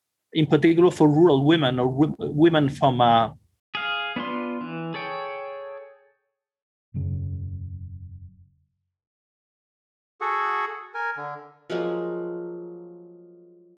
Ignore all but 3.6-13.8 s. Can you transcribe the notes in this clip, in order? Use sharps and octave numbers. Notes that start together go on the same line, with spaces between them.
G#4 F5
B3 D4 F4 C6
E3
G#4 A4 C#5 G5
E1 F#2 C#3
F#4 G#4 A4 F#5
A#4 G#5
D3
F3 F#3 G#3 A#3